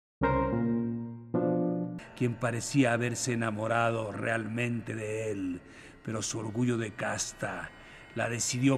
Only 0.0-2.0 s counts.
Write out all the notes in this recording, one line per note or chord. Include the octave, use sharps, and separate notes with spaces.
C2 C#3 C#4 A#4 C5 A#5
A#2
B2 F3 D4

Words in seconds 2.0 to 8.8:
quien parecía haberse enamorado realmente de él, pero su orgullo de casta la decidió